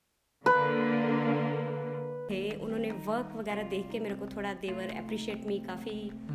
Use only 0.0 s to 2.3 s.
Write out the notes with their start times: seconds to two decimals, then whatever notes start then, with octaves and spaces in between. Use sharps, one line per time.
0.46 D3 A#3 B4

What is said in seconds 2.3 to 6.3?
थे उन्होंने वर्क वगैरह देख के मेरे को थोड़ा देवर अप्रिशिएट मी काफ़ी